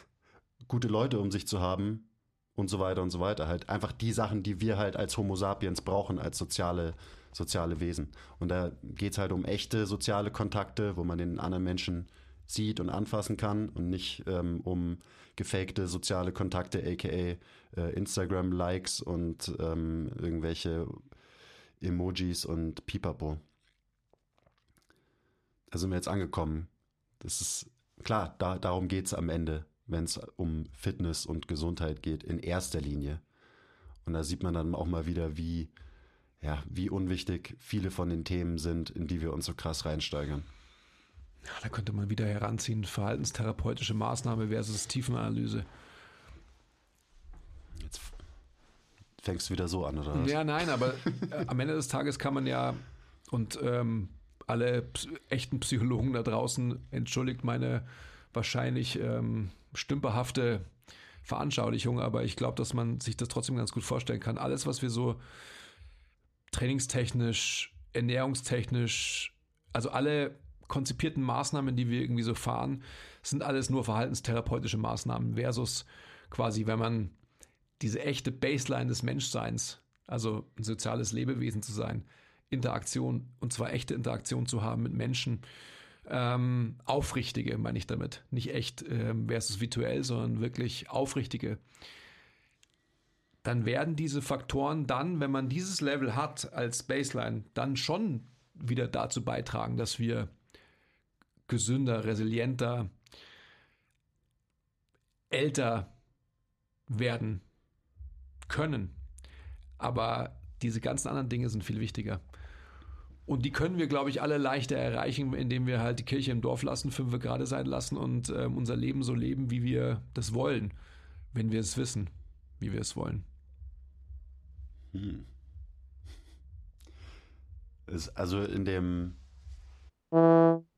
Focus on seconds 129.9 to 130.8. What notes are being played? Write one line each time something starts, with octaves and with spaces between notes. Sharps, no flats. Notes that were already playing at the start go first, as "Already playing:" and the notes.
E3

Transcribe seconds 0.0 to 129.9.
gute Leute um sich zu haben und so weiter und so weiter. Halt einfach die Sachen, die wir halt als Homo sapiens brauchen, als soziale soziale Wesen. Und da geht es halt um echte soziale Kontakte, wo man den anderen Menschen sieht und anfassen kann und nicht ähm, um gefakte soziale Kontakte, aka äh, Instagram-Likes und ähm, irgendwelche Emojis und Pipapo. Da sind wir jetzt angekommen. Das ist klar, da, darum geht es am Ende, wenn es um Fitness und Gesundheit geht, in erster Linie. Und da sieht man dann auch mal wieder, wie ja, wie unwichtig viele von den Themen sind, in die wir uns so krass reinsteigern. Da könnte man wieder heranziehen, verhaltenstherapeutische Maßnahme versus Tiefenanalyse. Jetzt fängst du wieder so an, oder? Ja, nein, aber äh, am Ende des Tages kann man ja, und ähm, alle echten Psychologen da draußen, entschuldigt meine wahrscheinlich ähm, stümperhafte Veranschaulichung, aber ich glaube, dass man sich das trotzdem ganz gut vorstellen kann. Alles, was wir so trainingstechnisch, ernährungstechnisch, also alle konzipierten Maßnahmen, die wir irgendwie so fahren, sind alles nur verhaltenstherapeutische Maßnahmen versus quasi, wenn man diese echte Baseline des Menschseins, also ein soziales Lebewesen zu sein, Interaktion und zwar echte Interaktion zu haben mit Menschen, ähm, aufrichtige meine ich damit, nicht echt ähm, versus virtuell, sondern wirklich aufrichtige. Dann werden diese Faktoren dann, wenn man dieses Level hat als Baseline, dann schon wieder dazu beitragen, dass wir gesünder, resilienter, älter werden können. Aber diese ganzen anderen Dinge sind viel wichtiger. Und die können wir, glaube ich, alle leichter erreichen, indem wir halt die Kirche im Dorf lassen, fünf gerade sein lassen und äh, unser Leben so leben, wie wir das wollen, wenn wir es wissen, wie wir es wollen. Hm. Ist also in dem,